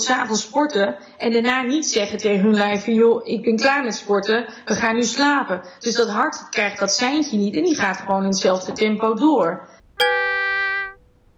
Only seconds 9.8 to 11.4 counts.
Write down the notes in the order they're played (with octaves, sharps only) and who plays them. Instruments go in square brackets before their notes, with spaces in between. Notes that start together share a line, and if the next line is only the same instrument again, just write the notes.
[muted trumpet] G4 [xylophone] B4 G#5 G#6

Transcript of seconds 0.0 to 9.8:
s'avonds sporten en daarna niet zeggen tegen hun lijf: joh, ik ben klaar met sporten, we gaan nu slapen. Dus dat hart krijgt dat seintje niet en die gaat gewoon in hetzelfde tempo door.